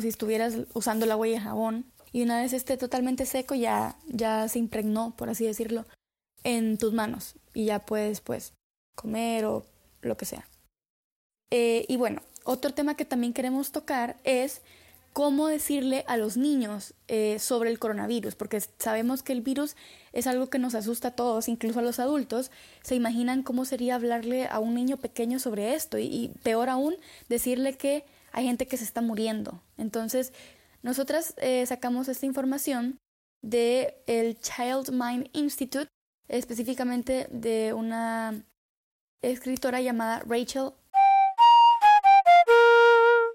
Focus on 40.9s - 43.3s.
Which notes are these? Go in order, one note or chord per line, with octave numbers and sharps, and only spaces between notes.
G5
A#5
G#5
G5
F5
A#4